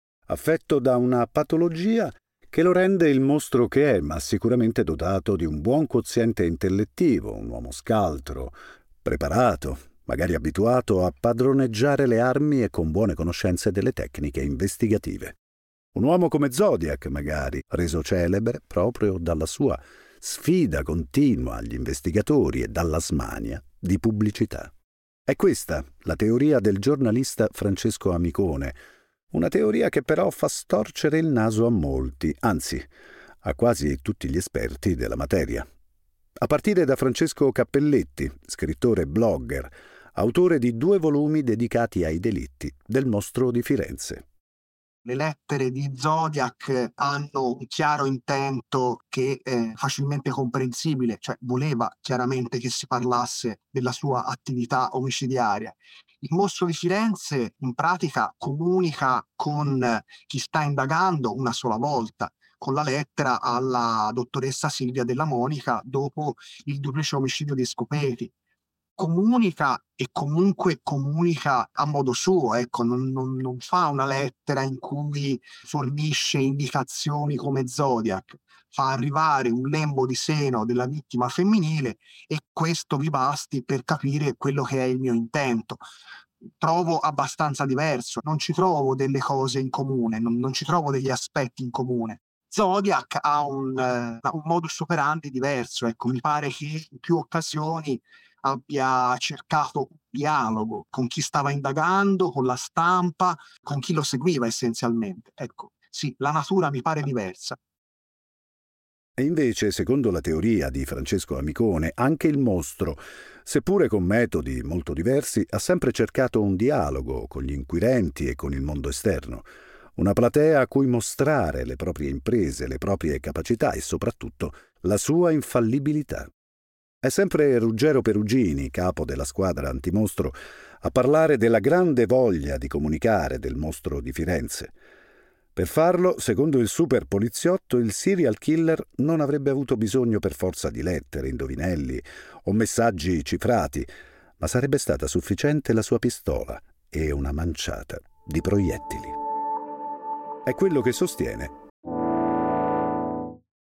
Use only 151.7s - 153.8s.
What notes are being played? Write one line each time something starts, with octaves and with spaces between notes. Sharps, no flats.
E2 A2 B3 D4 E4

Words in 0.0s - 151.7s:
affetto da una patologia che lo rende il mostro che è, ma sicuramente dotato di un buon quoziente intellettivo, un uomo scaltro, preparato, magari abituato a padroneggiare le armi e con buone conoscenze delle tecniche investigative. Un uomo come Zodiac, magari, reso celebre proprio dalla sua sfida continua agli investigatori e dalla smania di pubblicità. È questa la teoria del giornalista Francesco Amicone, una teoria che però fa storcere il naso a molti, anzi a quasi tutti gli esperti della materia. A partire da Francesco Cappelletti, scrittore e blogger, autore di due volumi dedicati ai delitti del mostro di Firenze le lettere di Zodiac hanno un chiaro intento che è facilmente comprensibile, cioè voleva chiaramente che si parlasse della sua attività omicidiaria. Il mostro di Firenze in pratica comunica con chi sta indagando una sola volta, con la lettera alla dottoressa Silvia della Monica dopo il duplice omicidio di Scopeti. Comunica e comunque comunica a modo suo, ecco, non, non, non, fa una lettera in cui fornisce indicazioni come Zodiac, fa arrivare un lembo di seno della vittima femminile e questo vi basti per capire quello che è il mio intento. Trovo abbastanza diverso, non ci trovo delle cose in comune, non, non ci trovo degli aspetti in comune. Zodiac ha un, uh, un modus operandi diverso, ecco, mi pare che in più occasioni abbia cercato dialogo con chi stava indagando, con la stampa, con chi lo seguiva essenzialmente. Ecco, sì, la natura mi pare diversa. E invece, secondo la teoria di Francesco Amicone, anche il mostro, seppure con metodi molto diversi, ha sempre cercato un dialogo con gli inquirenti e con il mondo esterno, una platea a cui mostrare le proprie imprese, le proprie capacità e soprattutto la sua infallibilità. È sempre Ruggero Perugini, capo della squadra antimostro, a parlare della grande voglia di comunicare del mostro di Firenze. Per farlo, secondo il super poliziotto, il serial killer non avrebbe avuto bisogno per forza di lettere, indovinelli o messaggi cifrati, ma sarebbe stata sufficiente la sua pistola e una manciata di proiettili. È quello che sostiene